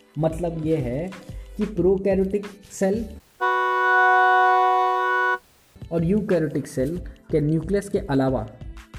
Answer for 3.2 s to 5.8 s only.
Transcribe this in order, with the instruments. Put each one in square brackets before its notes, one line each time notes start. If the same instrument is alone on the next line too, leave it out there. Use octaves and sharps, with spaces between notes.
[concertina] F#4 B4 F#5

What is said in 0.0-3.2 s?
मतलब ये है कि प्रोकैरियोटिक सेल